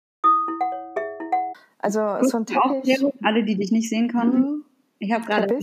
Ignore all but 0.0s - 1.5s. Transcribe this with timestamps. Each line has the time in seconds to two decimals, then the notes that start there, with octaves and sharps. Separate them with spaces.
0.24 E4 D#6
0.48 E4
0.61 F#5
0.72 C#5
0.96 G#4 E5
1.20 E4
1.32 F#5